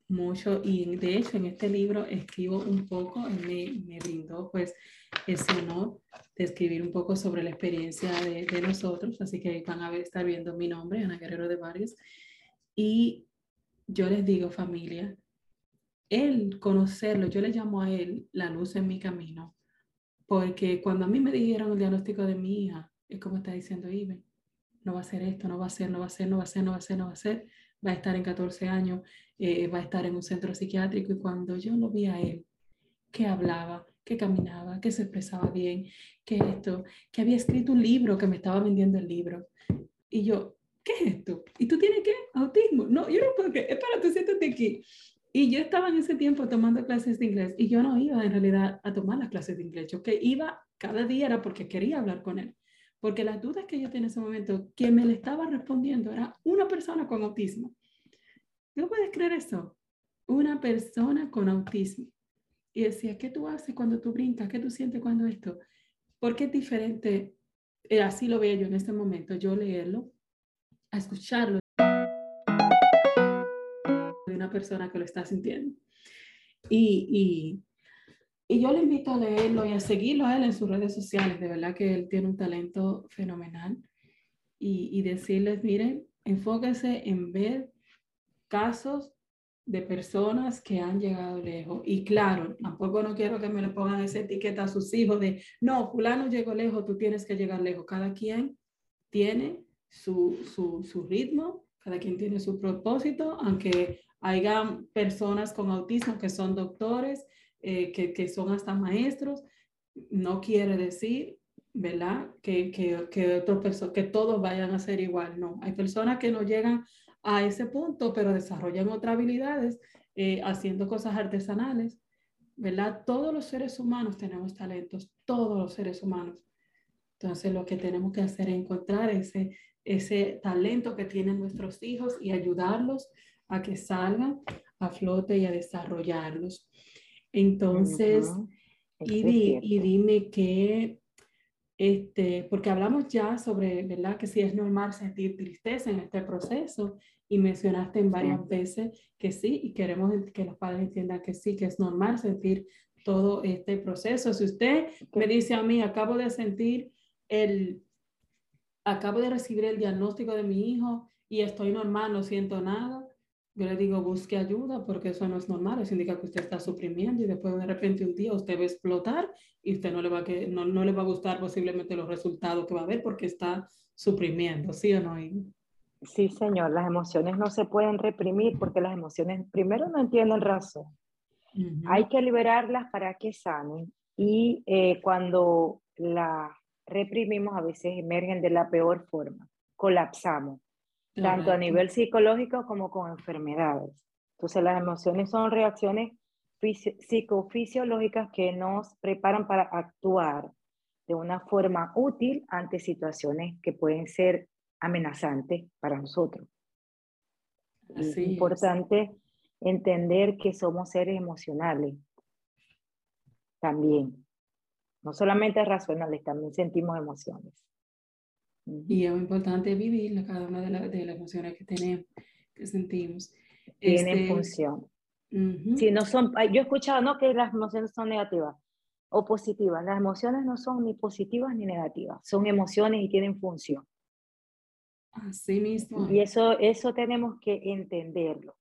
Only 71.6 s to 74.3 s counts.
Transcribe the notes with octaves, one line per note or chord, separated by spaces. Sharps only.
F#3 B3 E5
E3 G#3
G#5
F#5
F#5
E5
C#5
F#3 B3 B4
E3 C#4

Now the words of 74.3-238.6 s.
de una persona que lo está sintiendo. Y, y, y, yo le invito a leerlo y a seguirlo a él en sus redes sociales. De verdad que él tiene un talento fenomenal. Y, y decirles, miren, enfóquese en ver casos de personas que han llegado lejos. Y claro, tampoco no quiero que me le pongan esa etiqueta a sus hijos de, no, fulano llegó lejos, tú tienes que llegar lejos. Cada quien tiene su, su, su ritmo, cada quien tiene su propósito, aunque haya personas con autismo que son doctores, eh, que, que, son hasta maestros, no quiere decir, ¿verdad? Que, que, que, que todos vayan a ser igual, no. Hay personas que no llegan a ese punto, pero desarrollan otras habilidades eh, haciendo cosas artesanales, ¿verdad? Todos los seres humanos tenemos talentos, todos los seres humanos. Entonces lo que tenemos que hacer es encontrar ese ese talento que tienen nuestros hijos y ayudarlos a que salgan a flote y a desarrollarlos. Entonces, y, y, dime que, este, porque hablamos ya sobre, ¿verdad? Que si es normal sentir tristeza en este proceso y mencionaste en varias veces que sí y queremos que los padres entiendan que sí, que es normal sentir todo este proceso. Si usted me dice a mí, acabo de sentir el acabo de recibir el diagnóstico de mi hijo y estoy normal, no siento nada, yo le digo, busque ayuda porque eso no es normal, eso indica que usted está suprimiendo y después de repente un día usted va a explotar y usted no le va a, que, no, no le va a gustar posiblemente los resultados que va a ver porque está suprimiendo, ¿sí o no? Sí, señor, las emociones no se pueden reprimir porque las emociones primero no entienden razón. Hay que liberarlas para que sanen y eh, cuando la reprimimos a veces emergen de la peor forma, colapsamos, tanto a nivel psicológico como con enfermedades. Entonces las emociones son reacciones psicofisiológicas que nos preparan para actuar de una forma útil ante situaciones que pueden ser amenazantes para nosotros. es importante entender que somos seres emocionales también. No solamente racionales, también sentimos emociones. Y es muy importante vivir cada una de, de las emociones que tenemos, que sentimos. Tienen este, función. Si no son, yo he escuchado ¿no? que las emociones son negativas o positivas. Las emociones no son ni positivas ni negativas, son emociones y tienen función. Así mismo. Y eso, eso tenemos que entenderlo,